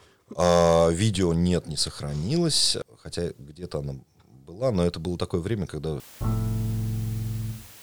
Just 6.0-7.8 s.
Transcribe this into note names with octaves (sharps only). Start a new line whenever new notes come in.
F1 A2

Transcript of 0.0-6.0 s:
А, видео нет, не сохранилось, хотя где-то она была, но это было такое время, когда